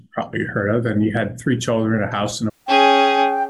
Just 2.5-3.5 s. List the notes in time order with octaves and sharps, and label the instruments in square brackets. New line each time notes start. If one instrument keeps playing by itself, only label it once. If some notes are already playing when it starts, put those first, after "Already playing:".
[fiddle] C#4 G#4 [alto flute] G5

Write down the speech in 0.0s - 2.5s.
probably heard of. And he had three children, a house, and